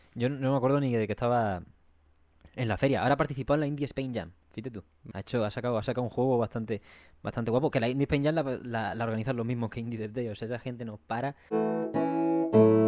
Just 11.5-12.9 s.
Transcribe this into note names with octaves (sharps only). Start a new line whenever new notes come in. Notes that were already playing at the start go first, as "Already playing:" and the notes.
Already playing: E3 A3 F#4
E3 C#4 E4
A2 F#3 A3 E4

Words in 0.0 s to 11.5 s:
Yo no me acuerdo ni de que estaba en la feria. Ahora participó en la Indie Spain Jam. Fíjate tú. Ha hecho, ha sacado, ha sacado un juego bastante, bastante guapo. Que la Indie Spain Jam la, la, organizan los mismos que Indie Dev Day. O sea, esa gente nos para